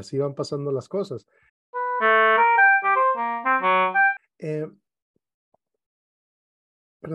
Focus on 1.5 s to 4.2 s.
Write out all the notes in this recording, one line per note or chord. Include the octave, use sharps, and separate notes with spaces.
B4
A3
A#4
G5
G4
C5
A#3
C4
F#3
G5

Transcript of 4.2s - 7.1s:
Eh, pero